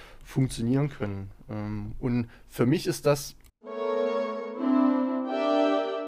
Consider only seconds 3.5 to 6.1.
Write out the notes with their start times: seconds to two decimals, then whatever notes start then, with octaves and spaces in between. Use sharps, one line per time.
3.67 A3 B3 A#4 C#5
4.56 C4 D4 E4
5.29 D4 G4 A#4 D5 E5 G5